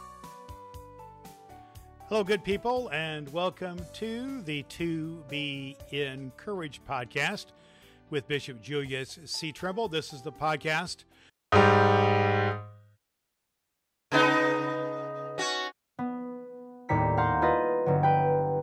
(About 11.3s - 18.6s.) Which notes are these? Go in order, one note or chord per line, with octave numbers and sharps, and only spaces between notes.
G#2 G3
C#3 B3 D#4
C#4 F#4
B3
D#2 A2 G3 A#5 B6 C#7
F5 F#5 A#5 C6 G6
E4 F4 B4 D#5
G1 F#3
B4 G5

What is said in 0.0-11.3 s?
Hello, good people, and welcome to the To Be Encouraged podcast with Bishop Julius C. Trimble. This is the podcast